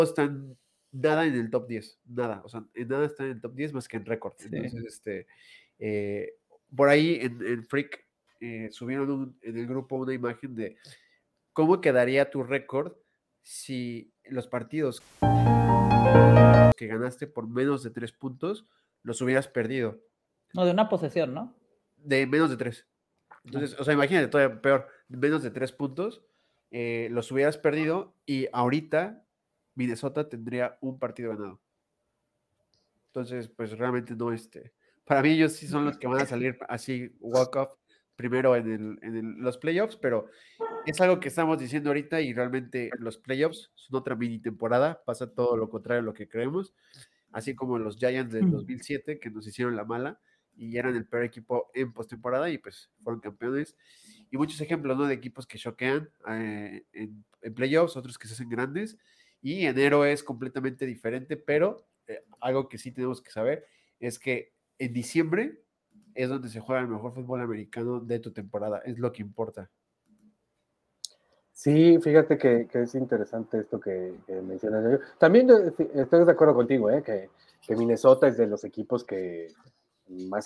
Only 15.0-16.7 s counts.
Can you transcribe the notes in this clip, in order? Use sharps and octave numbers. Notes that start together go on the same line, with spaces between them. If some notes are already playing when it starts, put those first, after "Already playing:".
A#1 G5
A#3 G#5
G3 A#5
A#2 G#5
C5
A#1 A#4
A#3 D#5
D#5